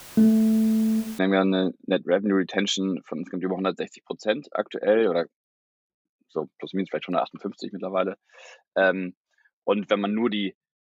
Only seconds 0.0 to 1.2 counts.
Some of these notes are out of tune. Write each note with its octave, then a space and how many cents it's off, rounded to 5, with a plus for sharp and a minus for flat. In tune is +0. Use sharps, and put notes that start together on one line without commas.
A3 +0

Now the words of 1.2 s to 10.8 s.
Wir haben ja eine Net Revenue Retention von insgesamt über 160 Prozent aktuell oder so plus minus vielleicht schon 158 mittlerweile. Ähm, und wenn man nur die